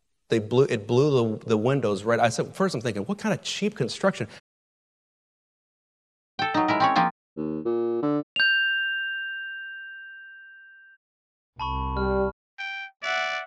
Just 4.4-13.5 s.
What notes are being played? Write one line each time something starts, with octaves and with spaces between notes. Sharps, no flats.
A4 G5
F#3 D#4
G#3 E4 A#4
C4 C#4 C#5
F3 A#3 C4 F4
D#2
A#2
D3
G6 F7
C2 A5 B5 C#6
G3 F6
G5
D5 E5 F#5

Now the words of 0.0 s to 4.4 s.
they blew, it blew the, the windows right. I said, First, I'm thinking, what kind of cheap construction?